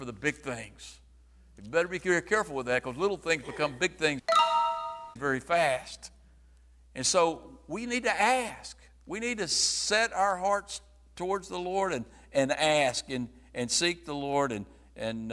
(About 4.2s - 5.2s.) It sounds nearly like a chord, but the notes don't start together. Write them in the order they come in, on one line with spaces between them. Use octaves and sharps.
E5 E6 D#6 A#5